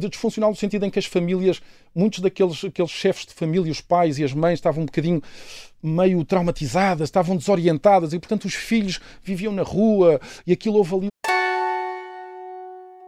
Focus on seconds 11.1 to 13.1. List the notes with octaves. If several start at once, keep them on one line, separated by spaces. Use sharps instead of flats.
F#4 A5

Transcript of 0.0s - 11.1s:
Disfuncional no sentido em que as famílias, muitos daqueles aqueles chefes de família, os pais e as mães, estavam um bocadinho meio traumatizadas, estavam desorientadas e, portanto, os filhos viviam na rua e aquilo houve ali